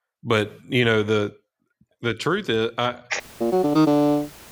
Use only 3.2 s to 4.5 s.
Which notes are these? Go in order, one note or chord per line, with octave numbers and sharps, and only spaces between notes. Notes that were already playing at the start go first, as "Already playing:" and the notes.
A#2
F#3
D3
D#3
D3